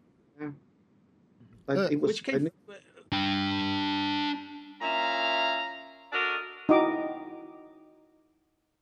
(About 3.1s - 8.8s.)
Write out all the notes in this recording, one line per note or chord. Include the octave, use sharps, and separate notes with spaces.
D4 G5
A#2 C#4 E4 E5 F5 A#5
D4 F#4 A4 A#4 D5 D#5
D#4 E4 F#4 D#5 G5 D6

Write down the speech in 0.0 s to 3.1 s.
Uh, Uh, it was, Which came.